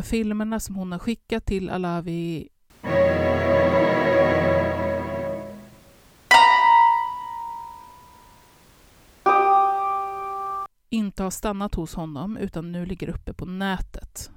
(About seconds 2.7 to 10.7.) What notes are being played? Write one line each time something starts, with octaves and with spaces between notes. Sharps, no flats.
F2 B2 D#3 G#3 E4 C#5
A#5 B5
G4 D#6